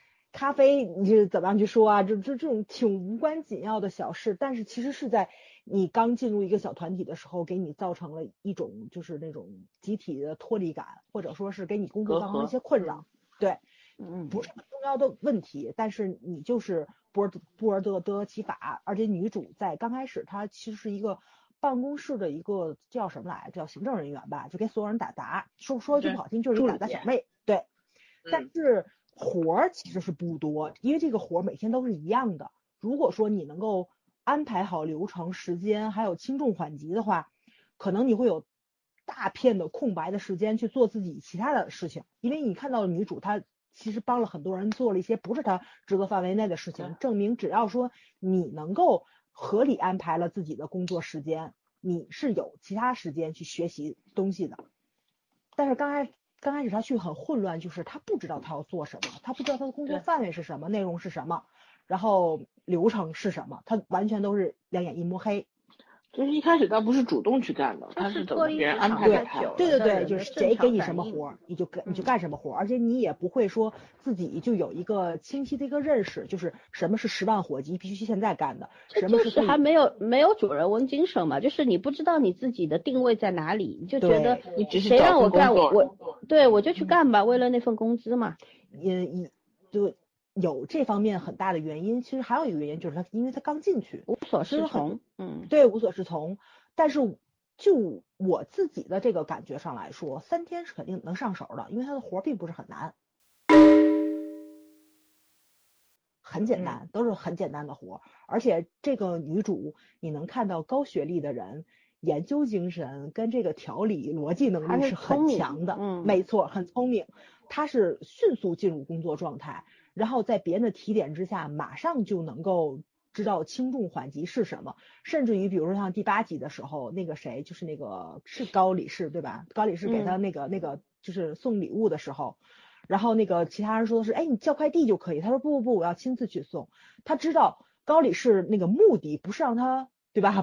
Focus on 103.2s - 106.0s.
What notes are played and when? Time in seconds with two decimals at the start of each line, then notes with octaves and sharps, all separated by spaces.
103.49 D#4 G#4 D5